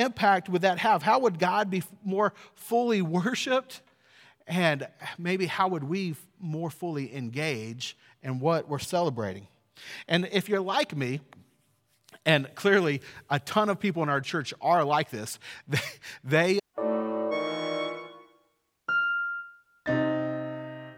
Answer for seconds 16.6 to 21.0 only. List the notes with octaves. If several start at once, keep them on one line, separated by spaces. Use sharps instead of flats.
A2 A3 D#4 F#4 D5
D#3 E3 F4 C#6
F6
C3 D#4 A6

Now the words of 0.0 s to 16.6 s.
impact would that have? How would God be more fully worshiped? And maybe how would we more fully engage in what we're celebrating? And if you're like me, and clearly a ton of people in our church are like this, they,